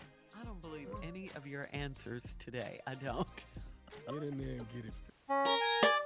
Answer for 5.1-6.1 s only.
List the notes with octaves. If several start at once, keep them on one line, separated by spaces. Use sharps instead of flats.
C#4
A#4
G#5
D5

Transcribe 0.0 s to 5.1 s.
I don't believe any of your answers today. I don't. Get in there and get it fixed.